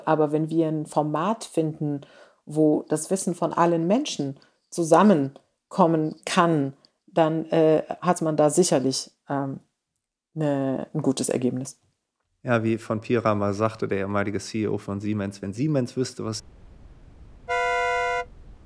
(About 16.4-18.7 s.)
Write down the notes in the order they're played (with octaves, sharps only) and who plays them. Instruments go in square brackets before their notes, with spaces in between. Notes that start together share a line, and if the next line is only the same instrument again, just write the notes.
[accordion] B4 F5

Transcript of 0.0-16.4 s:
Aber wenn wir ein Format finden, wo das Wissen von allen Menschen zusammenkommen kann, dann äh, hat man da sicherlich ähm, ne, ein gutes Ergebnis. Ja, wie von Pira mal sagte, der ehemalige CEO von Siemens, wenn Siemens wüsste, was